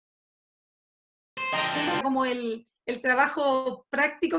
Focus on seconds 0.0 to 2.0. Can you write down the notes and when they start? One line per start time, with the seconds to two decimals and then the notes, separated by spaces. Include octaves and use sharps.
1.38 C5
1.53 D3 F3 D#5 G5 A#5
1.74 E3 D4 A5
1.87 C#2 D3 F4 G5